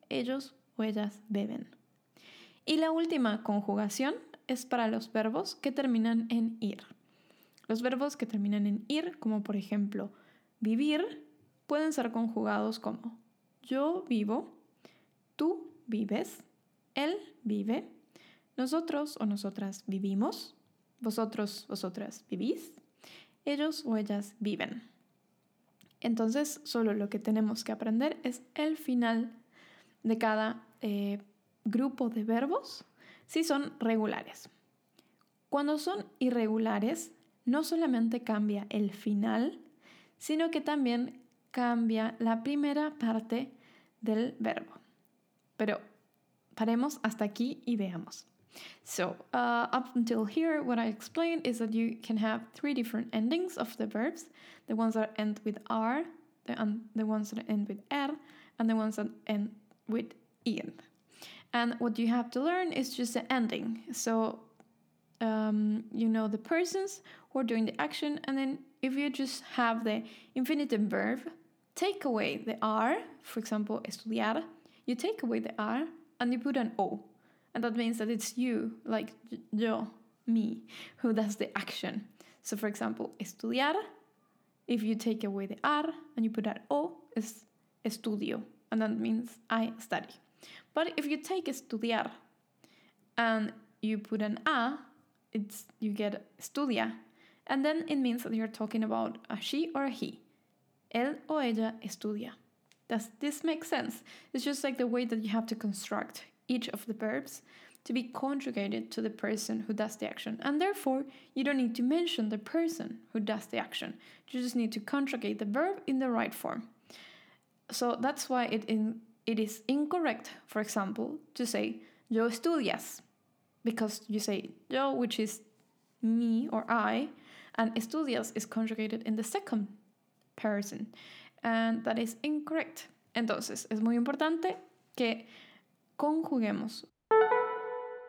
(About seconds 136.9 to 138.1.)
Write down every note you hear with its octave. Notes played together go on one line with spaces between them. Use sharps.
A4
F#5
B4